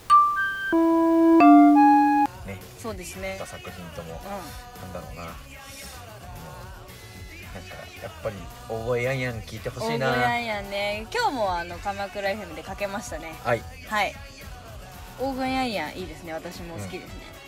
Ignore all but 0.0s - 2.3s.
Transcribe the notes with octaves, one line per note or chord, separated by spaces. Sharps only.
D6
G6
E4
D4 F5
G#5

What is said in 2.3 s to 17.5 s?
ねそうですね。作品とも。うなんだろうな。なんかやっぱり大声やんやん聞いてほん大しいな。声やんやんね。今日もあの鎌倉 FM でかけましたね。はい。はい。大声やんやんいいですね。私も好きですね、